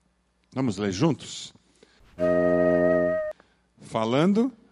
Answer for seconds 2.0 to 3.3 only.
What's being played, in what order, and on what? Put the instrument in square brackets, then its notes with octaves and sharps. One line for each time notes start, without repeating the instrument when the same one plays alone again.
[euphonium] F2 [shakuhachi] D#5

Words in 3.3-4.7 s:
Falando